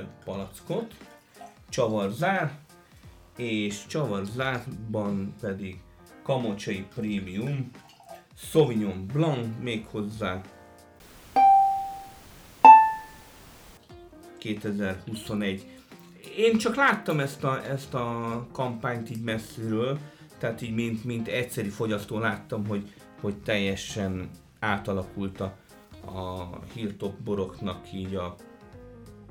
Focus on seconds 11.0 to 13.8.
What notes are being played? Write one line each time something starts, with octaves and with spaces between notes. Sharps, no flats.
G5
A5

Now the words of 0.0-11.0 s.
palackot, csavarzár, és csavarzárban pedig kamocsai prémium, Sauvignon Blanc méghozzá